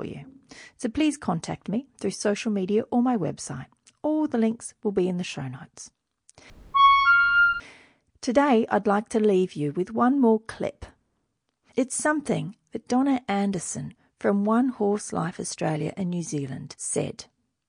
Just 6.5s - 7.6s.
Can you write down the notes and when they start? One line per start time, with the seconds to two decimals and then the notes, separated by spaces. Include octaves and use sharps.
6.75 C#6
7.05 F6